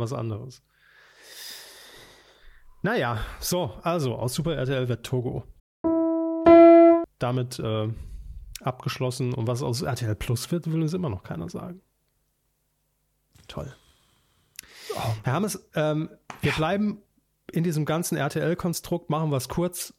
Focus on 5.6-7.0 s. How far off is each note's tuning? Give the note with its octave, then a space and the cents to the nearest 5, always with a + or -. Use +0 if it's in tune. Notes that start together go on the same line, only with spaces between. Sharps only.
E4 -15
E4 +30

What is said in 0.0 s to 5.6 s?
was anderes. Naja, so, also aus Super RTL wird Togo